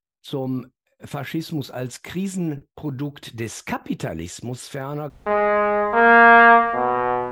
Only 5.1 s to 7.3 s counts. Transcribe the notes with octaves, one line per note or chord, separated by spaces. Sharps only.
G#3
A#3
B2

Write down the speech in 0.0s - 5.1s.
zum Faschismus als Krisenprodukt des Kapitalismus, ferner